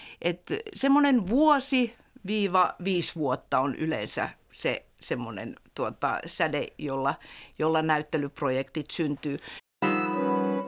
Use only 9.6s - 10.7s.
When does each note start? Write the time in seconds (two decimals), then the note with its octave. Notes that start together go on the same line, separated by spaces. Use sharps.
9.82 D#3 F3 G3 F#5 B5 E6
10.15 C#4 B4